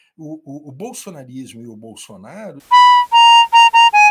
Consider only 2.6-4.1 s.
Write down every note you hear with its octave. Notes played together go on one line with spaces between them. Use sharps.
B5
A#5
A#5
A#5
G#5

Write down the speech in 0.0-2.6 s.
o, o, o bolsonarismo e o Bolsonaro,